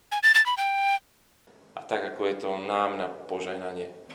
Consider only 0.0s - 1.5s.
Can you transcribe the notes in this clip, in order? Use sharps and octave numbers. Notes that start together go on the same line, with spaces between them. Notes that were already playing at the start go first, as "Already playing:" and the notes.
G#5
A6
A6
B5
G5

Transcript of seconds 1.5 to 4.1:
a tak ako je to nám na požehnanie,